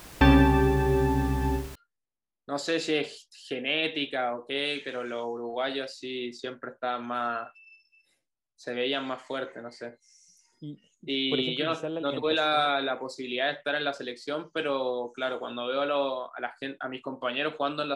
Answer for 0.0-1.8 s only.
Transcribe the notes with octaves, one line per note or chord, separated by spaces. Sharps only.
C2 C#3 C#4 G4 A5